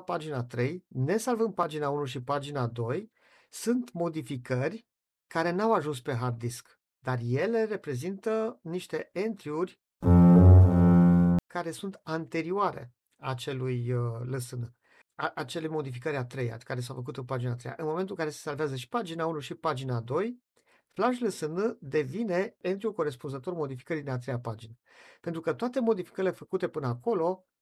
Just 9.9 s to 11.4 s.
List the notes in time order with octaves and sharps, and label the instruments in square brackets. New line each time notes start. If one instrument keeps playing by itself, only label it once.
[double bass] F2
F#2
F2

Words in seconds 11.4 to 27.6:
care sunt anterioare acelui uh, lăsân, a, acele modificări a treia, care s-au făcut în pagina 3. În momentul în care se salvează și pagina 1 și pagina 2, flash lsn devine entry corespunzător modificării din a treia pagină. Pentru că toate modificările făcute până acolo